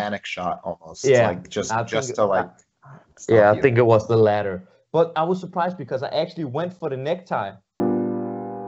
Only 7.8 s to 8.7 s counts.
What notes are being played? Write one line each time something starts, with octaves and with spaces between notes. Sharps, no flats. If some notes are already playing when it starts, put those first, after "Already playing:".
Already playing: A#2 G3 B3 D4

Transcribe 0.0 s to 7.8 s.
panic shot almost. Yeah, like just just to like. stop Yeah, I think it was the latter. But I was surprised because I actually went for the necktie